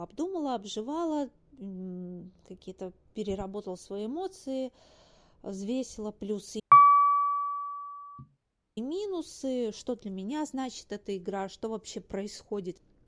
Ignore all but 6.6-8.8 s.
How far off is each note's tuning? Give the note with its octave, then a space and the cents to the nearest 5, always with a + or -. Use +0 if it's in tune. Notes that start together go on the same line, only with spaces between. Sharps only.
D6 -40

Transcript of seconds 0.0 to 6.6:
обдумала, обживала, какие-то переработала свои эмоции, взвесила плюсы